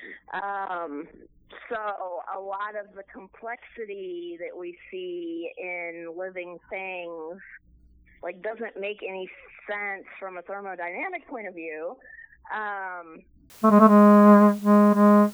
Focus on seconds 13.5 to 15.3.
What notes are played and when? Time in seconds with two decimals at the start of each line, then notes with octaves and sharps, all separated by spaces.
13.64 A3
13.71 G#3
13.79 A3
13.88 G#3
14.62 G#3
14.94 G#3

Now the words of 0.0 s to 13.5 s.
Um, so a lot of the complexity that we see in living things like doesn't make any sense from a thermodynamic point of view. Um,